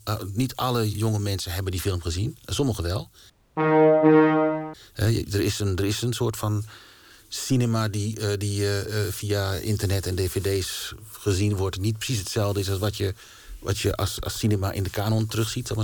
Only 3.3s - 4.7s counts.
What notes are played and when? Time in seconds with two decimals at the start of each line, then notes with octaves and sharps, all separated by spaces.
3.57 D#3
4.02 D#3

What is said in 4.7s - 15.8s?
Er, is een, er is een soort van cinema die, die via internet en dvd's gezien wordt. Niet precies hetzelfde is als wat je, wat je als, als cinema in de kanon terugziet, zal maar